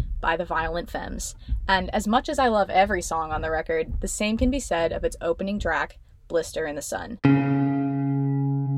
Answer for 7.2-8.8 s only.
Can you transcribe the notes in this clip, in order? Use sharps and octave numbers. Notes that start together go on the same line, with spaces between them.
C#3